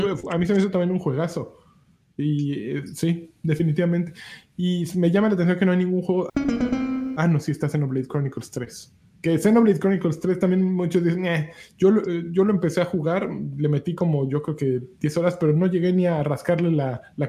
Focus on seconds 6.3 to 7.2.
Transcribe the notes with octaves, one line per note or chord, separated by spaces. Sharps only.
C#4
A#3
B3
C4